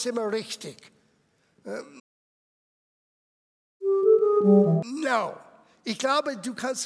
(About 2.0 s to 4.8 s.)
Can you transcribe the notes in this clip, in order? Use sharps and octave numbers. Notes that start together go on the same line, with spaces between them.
G4
A4
G#4
G3
E3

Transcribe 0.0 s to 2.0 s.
immer richtig. Uh,